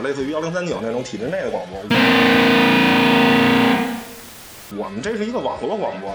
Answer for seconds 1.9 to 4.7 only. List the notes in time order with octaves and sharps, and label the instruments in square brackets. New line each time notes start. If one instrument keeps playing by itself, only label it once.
[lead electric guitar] A#3 C4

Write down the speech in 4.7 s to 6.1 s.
我们这是一个网络广播。